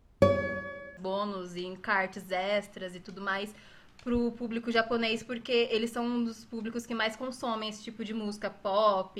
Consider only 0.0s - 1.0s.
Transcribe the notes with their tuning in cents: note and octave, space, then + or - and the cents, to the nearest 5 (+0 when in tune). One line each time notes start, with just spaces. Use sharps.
C#5 +35